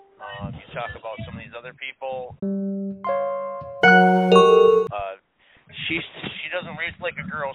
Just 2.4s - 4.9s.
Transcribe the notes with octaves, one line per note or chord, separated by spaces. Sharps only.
G3
C#5 F5 C6
F#3 A#4 F#5 F#6
G4 A#4 D#5 C#6
A4